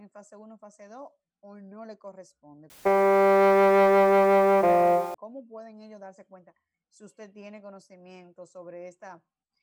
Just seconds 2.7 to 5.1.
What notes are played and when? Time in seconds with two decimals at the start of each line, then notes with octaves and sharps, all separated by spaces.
2.86 G3
4.63 F3